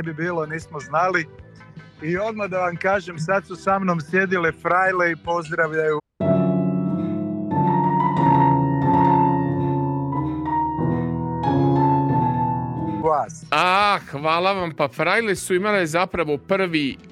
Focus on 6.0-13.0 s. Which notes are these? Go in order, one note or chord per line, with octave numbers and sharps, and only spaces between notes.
F#2 D3 F3 E5
G#2 F3
F#2 D3 F3 A5
A#5
A#5
B5
E2 C#3 F3 A#5
A5
A#5
F2 C#3 F3 A5
A#5
A5
F2 C#3 F3
D#2 D#3 B5
A#5
E2 B2
F2 C#3 F3 G#5
A5
E2 B2 A5
G#5
A5
G#2 E3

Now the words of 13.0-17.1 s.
vas. A, hvala vam, pa Frajle su imale zapravo prvi